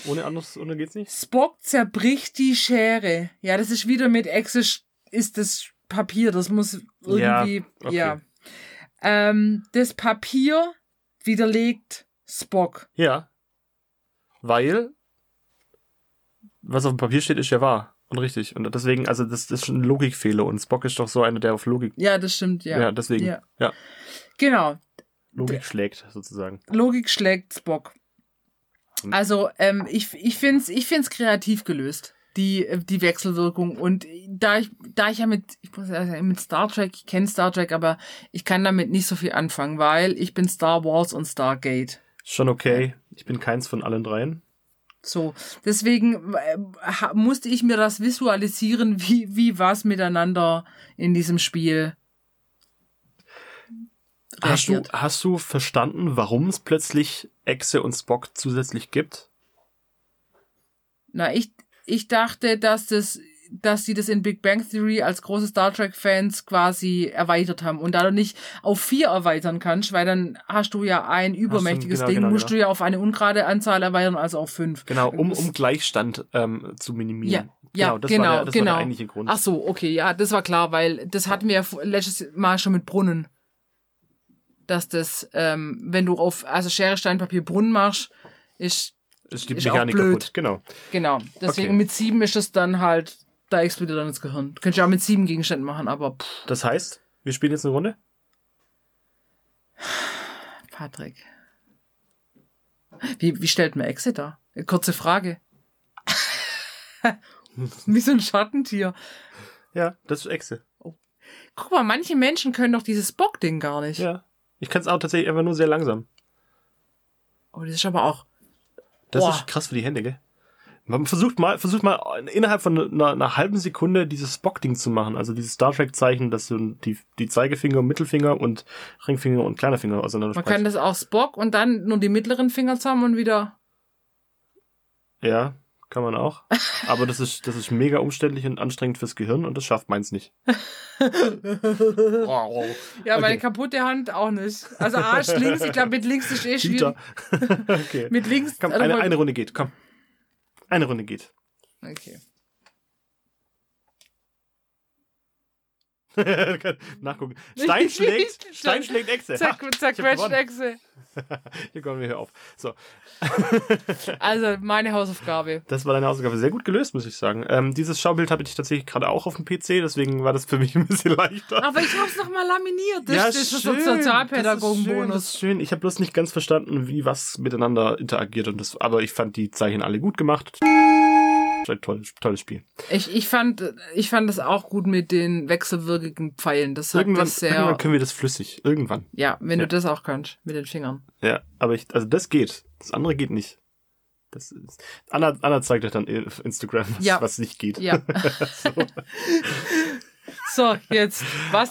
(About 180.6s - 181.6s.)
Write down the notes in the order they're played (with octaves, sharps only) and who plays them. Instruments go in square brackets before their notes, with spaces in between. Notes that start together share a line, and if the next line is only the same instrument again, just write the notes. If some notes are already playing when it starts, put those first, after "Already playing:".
[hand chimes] D#4 C#7 [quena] G#5